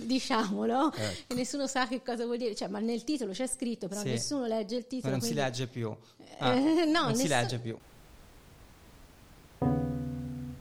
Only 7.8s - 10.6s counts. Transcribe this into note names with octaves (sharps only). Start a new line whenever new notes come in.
D#2 C#3 B3